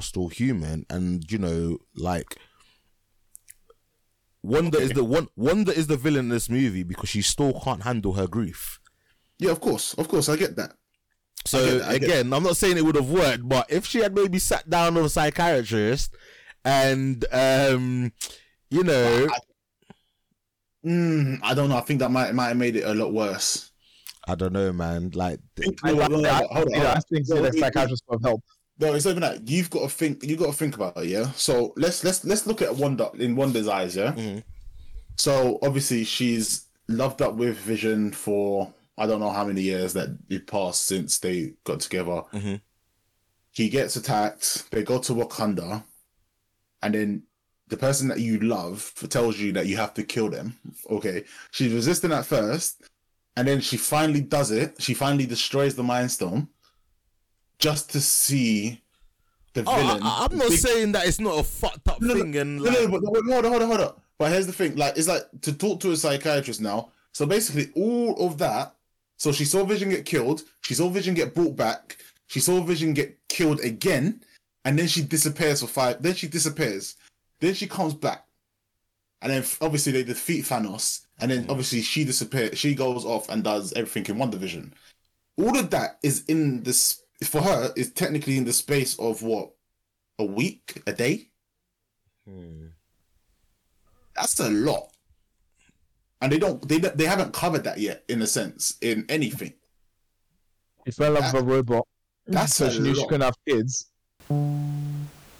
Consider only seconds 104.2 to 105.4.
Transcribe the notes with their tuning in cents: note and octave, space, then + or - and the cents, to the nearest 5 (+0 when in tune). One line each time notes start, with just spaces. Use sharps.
D3 -15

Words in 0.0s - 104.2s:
still human, and you know, like Wanda is the one. Wanda is the villain in this movie because she still can't handle her grief. Yeah, of course, of course, I get that. So I get that, I get again, I'm not saying it would have worked, but if she had maybe sat down with a psychiatrist and um, you know, Mm, I don't know. I think that might might have made it a lot worse. I don't know, man. Like, No, no, no, no, I, hold on, hold yeah. I think No, the wait, wait. psychiatrist would have helped. No, it's not even that. You've got to think. You got to think about it. Yeah. So let's let's let's look at Wanda in Wanda's eyes. Yeah. Mhm. So obviously she's loved up with Vision for I don't know how many years that it passed since they got together. Mhm. He gets attacked. They go to Wakanda, and then the person that you love tells you that you have to kill them. Okay. She's resisting at first, and then she finally does it. She finally destroys the Mind Stone, just to see the oh, villain. I, am not Big- saying that it's not a fucked up no, no, thing, and no, like, no, but hold on, hold on, hold on. But here's the thing: like, it's like to talk to a psychiatrist now. So basically, all of that. So she saw Vision get killed. She saw Vision get brought back. She saw Vision get killed again, and then she disappears for five. Then she disappears. Then she comes back, and then obviously they defeat Thanos, and then mm. obviously she disappears. She goes off and does everything in WandaVision. All of that is in this for her is technically in the space of what a week, a day. Hmm. That's a lot. And they don't they they haven't covered that yet in a sense in anything. She fell in love with a robot. That's so a she knew she lot. couldn't have kids,